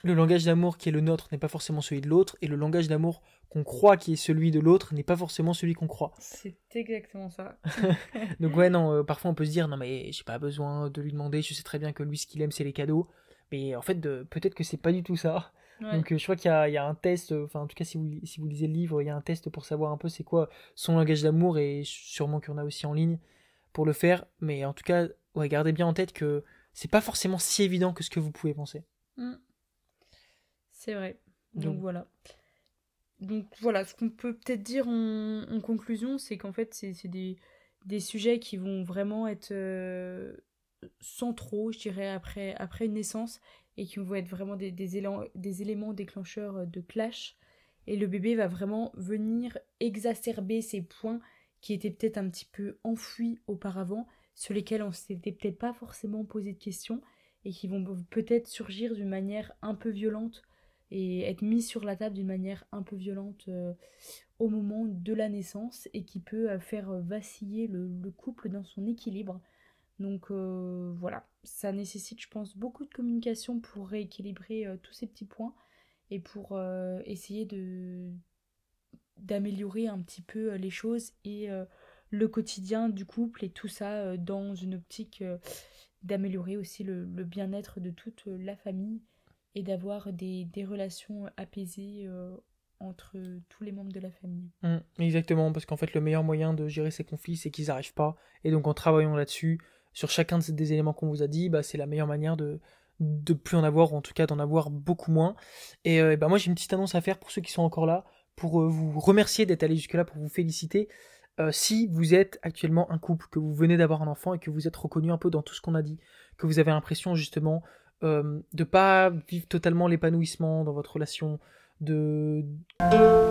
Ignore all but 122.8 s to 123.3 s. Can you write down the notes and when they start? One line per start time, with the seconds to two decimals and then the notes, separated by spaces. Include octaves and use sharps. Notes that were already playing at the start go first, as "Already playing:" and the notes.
Already playing: F3 F4
122.91 A3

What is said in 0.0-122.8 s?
Le langage d'amour qui est le nôtre n'est pas forcément celui de l'autre, et le langage d'amour qu'on croit qui est celui de l'autre n'est pas forcément celui qu'on croit. C'est exactement ça. Donc ouais, non, euh, parfois on peut se dire, non mais j'ai pas besoin de lui demander, je sais très bien que lui ce qu'il aime c'est les cadeaux, mais en fait peut-être que c'est pas du tout ça. Donc je crois qu'il y, y a, un test, enfin en tout cas si vous, si vous lisez le livre, il y a un test pour savoir un peu c'est quoi son langage d'amour, et sûrement qu'il y en a aussi en ligne pour le faire, mais en tout cas, ouais, gardez bien en tête que c'est pas forcément si évident que ce que vous pouvez penser. Mm. C'est vrai. Donc, voilà. Donc voilà, ce qu'on peut peut-être dire en, conclusion, c'est qu'en fait, c'est des, des, sujets qui vont vraiment être euh, centraux, je dirais, après, après une naissance, et qui vont être vraiment des, des, des éléments déclencheurs de clash. Et le bébé va vraiment venir exacerber ces points qui étaient peut-être un petit peu enfouis auparavant, sur lesquels on s'était peut-être pas forcément posé de questions, et qui vont peut-être surgir d'une manière un peu violente et être mis sur la table d'une manière un peu violente euh, au moment de la naissance et qui peut euh, faire vaciller le, couple dans son équilibre. Donc euh, voilà, ça nécessite je pense beaucoup de communication pour rééquilibrer tous ces petits points et pour essayer de, d'améliorer un petit peu euh, les choses et euh, le quotidien du couple et tout ça euh, dans une optique d'améliorer aussi le, bien-être de toute la famille et d'avoir des, relations apaisées entre tous les membres de la famille. Mmh, exactement, parce qu'en fait le meilleur moyen de gérer ces conflits, c'est qu'ils n'arrivent pas. Et donc en travaillant là-dessus, sur chacun des éléments qu'on vous a dit, bah, c'est la meilleure manière de de plus en avoir, ou en tout cas d'en avoir beaucoup moins. Et bah, moi j'ai une petite annonce à faire pour ceux qui sont encore là pour euh, vous remercier d'être allé jusque-là, pour vous féliciter. Euh, si vous êtes actuellement un couple, que vous venez d'avoir un enfant et que vous êtes reconnu un peu dans tout ce qu'on a dit, que vous avez l'impression justement euh, de pas vivre totalement l'épanouissement dans votre relation, de